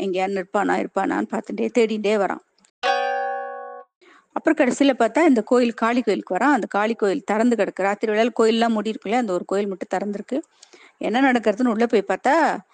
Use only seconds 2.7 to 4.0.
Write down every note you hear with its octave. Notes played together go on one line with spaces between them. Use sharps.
B3 C#5 G5